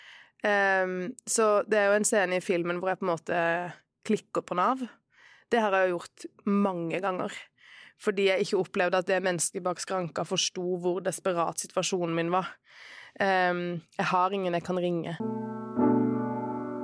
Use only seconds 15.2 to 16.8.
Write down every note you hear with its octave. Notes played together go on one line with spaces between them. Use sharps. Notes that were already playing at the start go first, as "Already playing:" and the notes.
Already playing: B2 A3
B2 A3 D4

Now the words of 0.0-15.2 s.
Um, så det er jo en scene i filmen hvor jeg på en måte klikker på Nav. Det har jeg gjort mange ganger. Fordi jeg ikke opplevde at det mennesket bak skranka forsto hvor desperat situasjonen min var. Ehm, jeg har ingen jeg kan ringe.